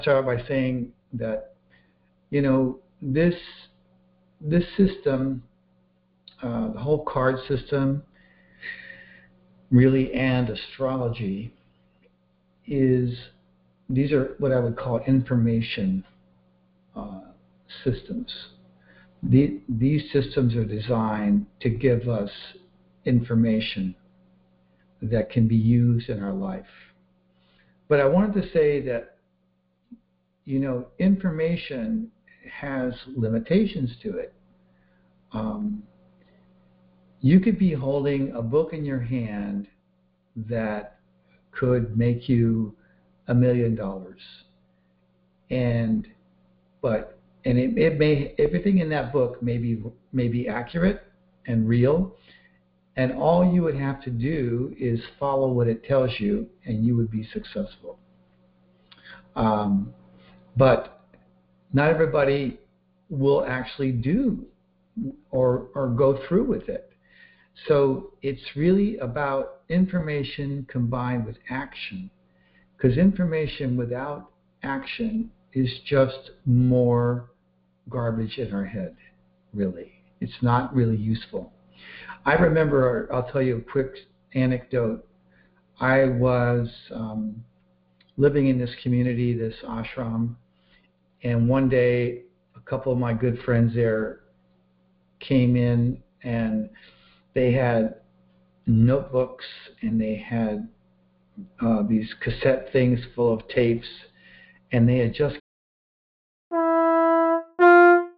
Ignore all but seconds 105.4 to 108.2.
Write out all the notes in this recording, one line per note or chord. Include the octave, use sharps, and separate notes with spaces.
E4
F4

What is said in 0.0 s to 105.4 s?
start by saying that you know this this system, uh, the whole card system, really, and astrology is these are what I would call information uh, systems. The, these systems are designed to give us information that can be used in our life. But I wanted to say that, you know, information has limitations to it. Um, you could be holding a book in your hand that could make you a million dollars. And, but, and it, it may, everything in that book may be, may be accurate and real, and all you would have to do is follow what it tells you, and you would be successful. Um, but not everybody will actually do or, or go through with it. So it's really about information combined with action. Because information without action is just more garbage in our head, really. It's not really useful. I remember, I'll tell you a quick anecdote. I was um, living in this community, this ashram, and one day a couple of my good friends there came in and they had notebooks and they had uh, these cassette things full of tapes, and they had just